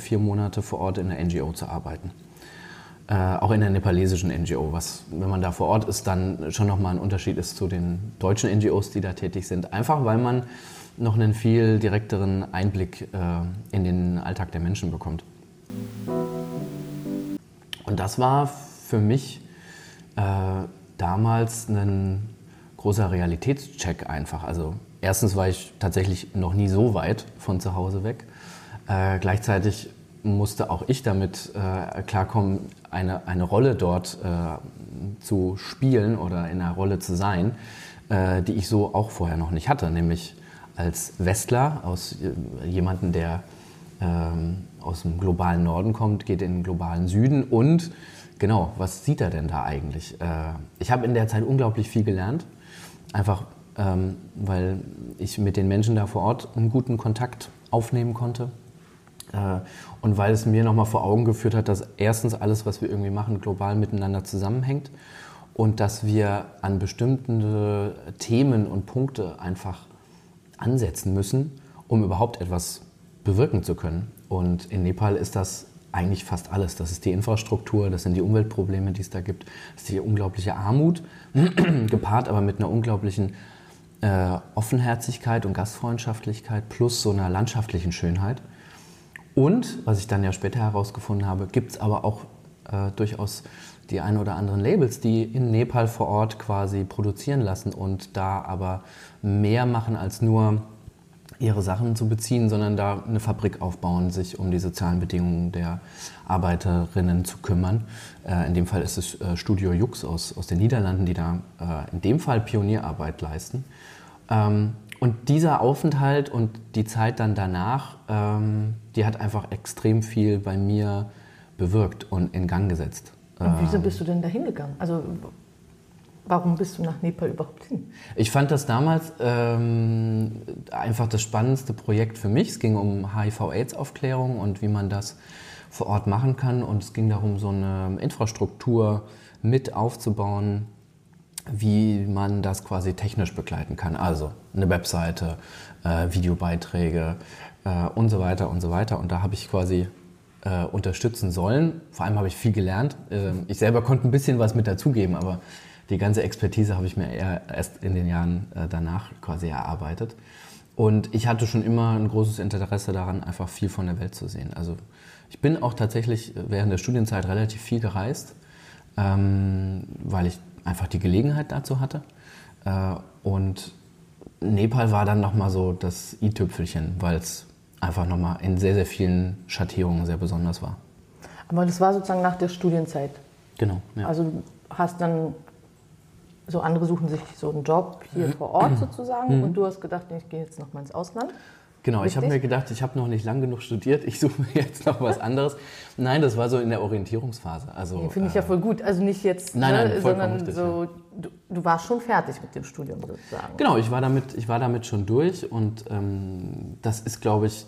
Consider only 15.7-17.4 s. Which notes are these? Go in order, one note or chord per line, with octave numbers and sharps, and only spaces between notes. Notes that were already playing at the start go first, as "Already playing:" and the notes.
Already playing: A2 G3 B3
E3 B3 F#4 B4 E5
D3 G3 D4
G3 B3 D4